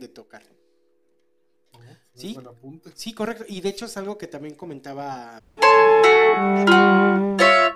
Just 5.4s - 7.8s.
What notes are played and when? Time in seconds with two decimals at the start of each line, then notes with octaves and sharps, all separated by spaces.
5.62 A4 C#5 G#5 A5 C6
6.03 A3 F#4
6.39 G3
6.67 F4 F#4
7.39 F4 C#5 E5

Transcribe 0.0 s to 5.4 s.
de tocar. ¿Sí? sí, correcto. Y de hecho es algo que también comentaba